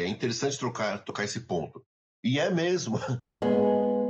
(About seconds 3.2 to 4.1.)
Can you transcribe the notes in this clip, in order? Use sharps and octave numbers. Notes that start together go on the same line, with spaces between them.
G#3 B3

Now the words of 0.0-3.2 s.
É interessante trocar, tocar esse ponto. E é mesmo,